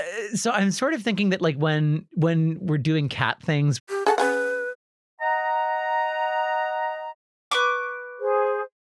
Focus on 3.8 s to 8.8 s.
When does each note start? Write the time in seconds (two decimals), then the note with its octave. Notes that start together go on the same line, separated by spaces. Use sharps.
3.89 G4
4.06 G#4 A4 F#5 A5
4.18 C#4 G#4 B4 F#5
5.21 D#5 F#5 A#5
7.51 B4 C#6 D6
8.20 G#4 C5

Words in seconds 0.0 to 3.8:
so I'm sort of thinking that like when when we're doing cat things